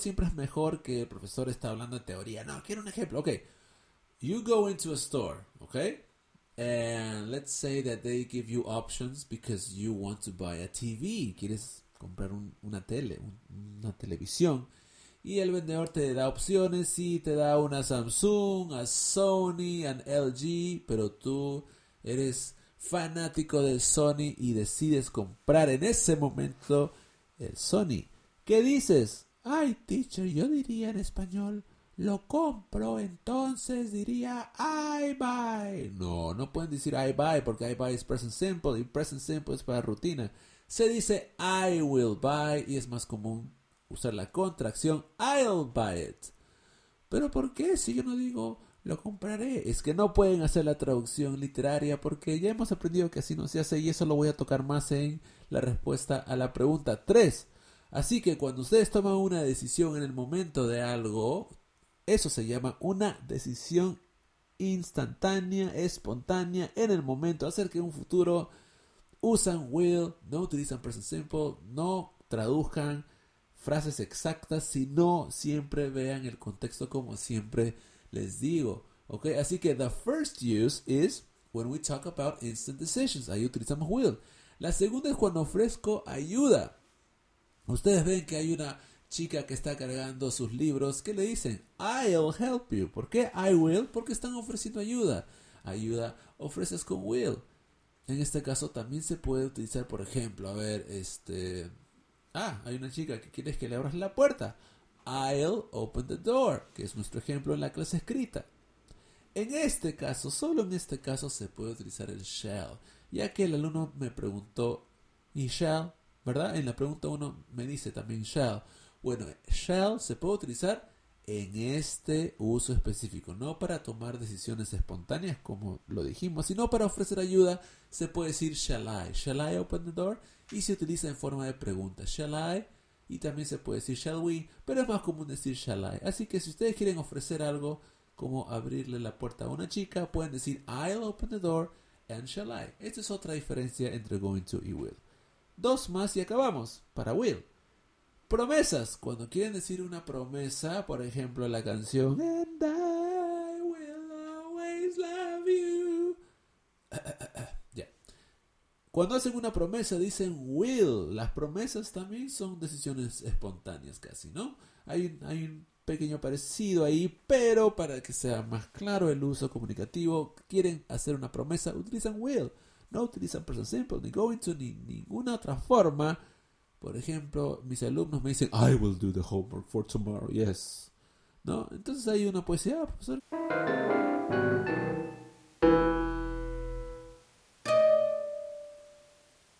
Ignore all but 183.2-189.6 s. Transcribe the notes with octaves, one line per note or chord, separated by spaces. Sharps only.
D#4 E4
D#3 B4 C5 D#5 F5
C3 G#3 A#3 A6
C4 D4 E4 G4 F5
G#1 B2 G3 F#4 G#5 F#6
B1 D#3 E3 A5
E1 E3
D5 D#5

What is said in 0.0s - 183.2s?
siempre es mejor que el profesor está hablando de teoría. No, quiero un ejemplo. Ok. You go into a store, ok. And let's say that they give you options because you want to buy a TV. Quieres comprar un- una tele, un- una televisión. Y el vendedor te da opciones y te da una Samsung, a Sony, an LG, pero tú eres fanático de Sony y decides comprar en ese momento el Sony. ¿Qué dices? Ay, teacher, yo diría en español, lo compro, entonces diría I buy. No, no pueden decir I buy porque I buy es present simple y present simple es para rutina. Se dice I will buy y es más común usar la contracción I'll buy it. Pero ¿por qué si yo no digo lo compraré? Es que no pueden hacer la traducción literaria porque ya hemos aprendido que así no se hace y eso lo voy a tocar más en la respuesta a la pregunta 3. Así que cuando ustedes toman una decisión en el momento de algo, eso se llama una decisión instantánea, espontánea, en el momento, acerca de un futuro. Usan will, no utilizan present simple, no traduzcan frases exactas, sino siempre vean el contexto como siempre les digo. ¿Ok? Así que the first use is when we talk about instant decisions. Ahí utilizamos will. La segunda es cuando ofrezco ayuda. Ustedes ven que hay una chica que está cargando sus libros que le dicen I'll help you. ¿Por qué I will? Porque están ofreciendo ayuda. Ayuda ofreces con will. En este caso también se puede utilizar, por ejemplo, a ver, este... Ah, hay una chica que quieres que le abras la puerta. I'll open the door, que es nuestro ejemplo en la clase escrita. En este caso, solo en este caso se puede utilizar el shall, ya que el alumno me preguntó, ¿y shall? ¿Verdad? En la pregunta 1 me dice también shall. Bueno, shall se puede utilizar en este uso específico, no para tomar decisiones espontáneas como lo dijimos, sino para ofrecer ayuda, se puede decir shall I, shall I open the door y se utiliza en forma de pregunta, shall I y también se puede decir shall we, pero es más común decir shall I. Así que si ustedes quieren ofrecer algo como abrirle la puerta a una chica, pueden decir I'll open the door and shall I. Esta es otra diferencia entre going to y will. Dos más y acabamos para will. Promesas. Cuando quieren decir una promesa, por ejemplo, la canción And I will always love you. Cuando hacen una promesa dicen will. Las promesas también son decisiones espontáneas casi, ¿no? Hay, hay un pequeño parecido ahí, pero para que sea más claro el uso comunicativo, quieren hacer una promesa, utilizan will. No utilizan present simple, ni going to, ni ninguna otra forma. Por ejemplo, mis alumnos me dicen, I will do the homework for tomorrow, yes. ¿No? Entonces uno puede decir, ah, profesor,